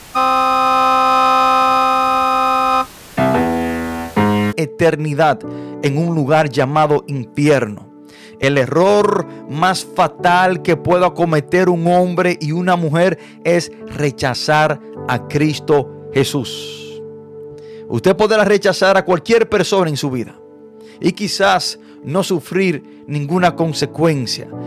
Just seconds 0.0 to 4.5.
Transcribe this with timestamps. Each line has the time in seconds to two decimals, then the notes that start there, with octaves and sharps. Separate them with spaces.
0.15 C4 D#6
3.17 C2
3.34 E2
4.16 G#2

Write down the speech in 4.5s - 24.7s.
eternidad en un lugar llamado infierno. El error más fatal que pueda cometer un hombre y una mujer es rechazar a Cristo Jesús. Usted podrá rechazar a cualquier persona en su vida y quizás no sufrir ninguna consecuencia,